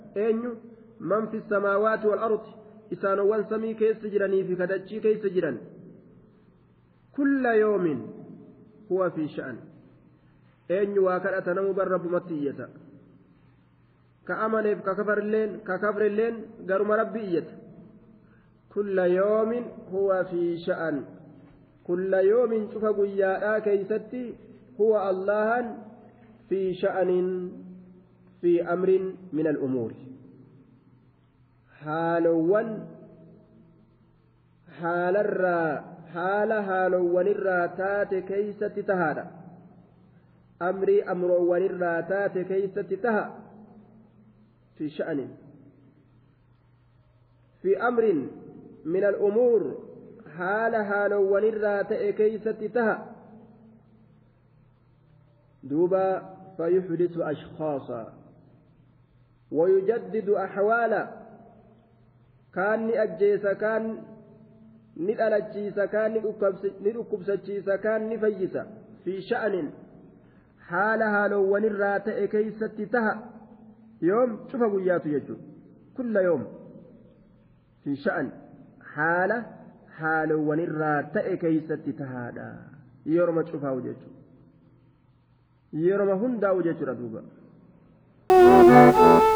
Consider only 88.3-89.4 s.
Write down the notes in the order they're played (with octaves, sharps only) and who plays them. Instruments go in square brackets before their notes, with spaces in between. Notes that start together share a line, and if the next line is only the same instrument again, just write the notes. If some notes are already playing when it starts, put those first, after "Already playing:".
Already playing: [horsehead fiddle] F#4
[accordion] E2
D3 B3
[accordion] E2 [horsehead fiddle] A4